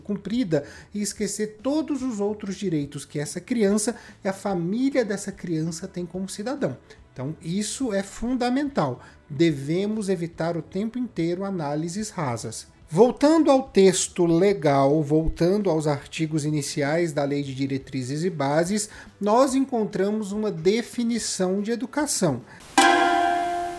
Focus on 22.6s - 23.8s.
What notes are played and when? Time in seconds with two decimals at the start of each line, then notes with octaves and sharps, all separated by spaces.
22.78 E4 F4 G5 G#6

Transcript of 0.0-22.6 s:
cumprida e esquecer todos os outros direitos que essa criança e a família dessa criança tem como cidadão. Então, isso é fundamental. Devemos evitar o tempo inteiro análises rasas. Voltando ao texto legal, voltando aos artigos iniciais da Lei de Diretrizes e Bases, nós encontramos uma definição de educação.